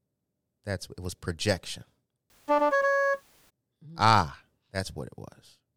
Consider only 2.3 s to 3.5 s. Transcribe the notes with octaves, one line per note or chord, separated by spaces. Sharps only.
D4
D4
C#5
C#5